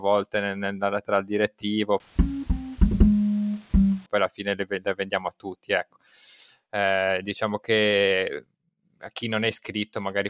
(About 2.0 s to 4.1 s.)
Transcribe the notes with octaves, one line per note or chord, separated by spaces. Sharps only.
C#4
C4
G#3
G3
G#3
G3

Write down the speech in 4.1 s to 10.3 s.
poi alla fine le, le vendiamo a tutti. Ecco. Eh, diciamo che a chi non è iscritto magari